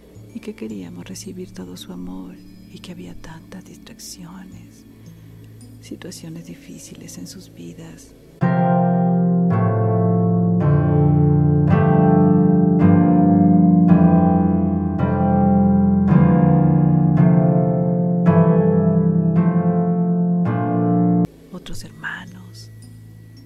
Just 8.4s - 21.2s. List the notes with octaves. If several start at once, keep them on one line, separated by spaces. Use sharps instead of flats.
C3 F3 C4 G4 A#4
A2 F3 A3
F2 D3 A3
G2 F3 A3 D4 G4
G2 F3 A#3 D4
F2 E3 G3
F2 C3 G3
E2 D3 F3 A#3
C3 F3 A3
G2 E3 A3 E4 A4
F3 A3 C4
A#2 F3 A3 D4